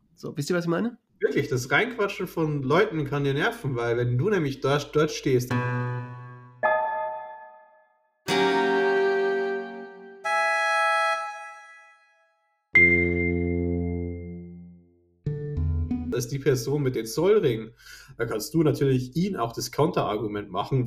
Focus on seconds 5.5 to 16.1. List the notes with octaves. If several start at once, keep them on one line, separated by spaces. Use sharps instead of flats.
B2
D#5 F#5 A5 D#6
F#3 A#3 C#4 G4
E5 G#5
F2 C7
D3
E2
B3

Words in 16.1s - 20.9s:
als die Person mit den Zollringen, dann kannst du natürlich ihn auch das Counterargument machen.